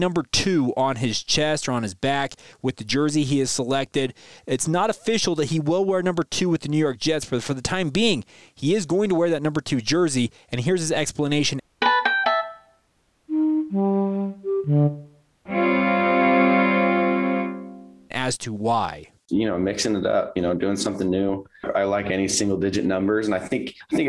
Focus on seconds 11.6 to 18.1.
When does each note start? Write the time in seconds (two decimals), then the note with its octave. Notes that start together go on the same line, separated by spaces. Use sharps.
11.82 B4 A5
12.05 G5
12.26 E5 A5
13.30 D#4
13.71 G3
14.44 G4
14.65 D3
15.50 G3 C4 F4 C#5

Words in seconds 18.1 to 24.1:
as to why you know, mixing it up, you know, doing something new. I like any single digit numbers. And I think, I think